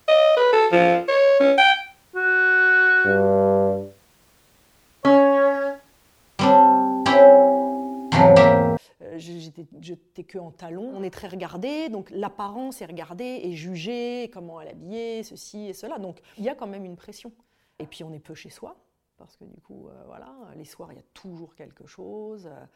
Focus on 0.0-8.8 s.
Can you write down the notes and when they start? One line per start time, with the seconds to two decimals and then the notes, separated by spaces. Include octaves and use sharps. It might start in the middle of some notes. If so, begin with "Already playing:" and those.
0.08 D#5
0.37 B4
0.53 A4
0.72 F3
1.08 C#5
1.40 C#4
1.58 G5
2.16 F#4
3.06 G2
5.05 C#4 C#5
6.39 G3 C4 D4
7.06 C4 C#4 E4 G4
8.12 E2 G#2 C3 F3 F#3
8.36 G#2 A#3 G4 E5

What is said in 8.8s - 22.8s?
j'étais que en talons. On est très regardé, donc l'apparence est regardée et jugée, comment elle habillée, ceci et cela. Donc il y a quand même une pression. Et puis on est peu chez soi parce que du coup, voilà, les soirs, il y a toujours quelque chose.